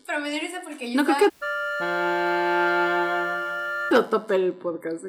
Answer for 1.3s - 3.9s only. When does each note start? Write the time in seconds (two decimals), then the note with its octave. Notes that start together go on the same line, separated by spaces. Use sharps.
1.42 D5 F6
1.81 F3